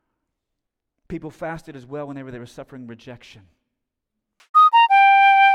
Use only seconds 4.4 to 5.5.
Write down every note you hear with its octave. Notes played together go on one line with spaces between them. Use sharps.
D#6
A#5
G5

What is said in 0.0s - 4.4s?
People fasted as well whenever they were suffering rejection,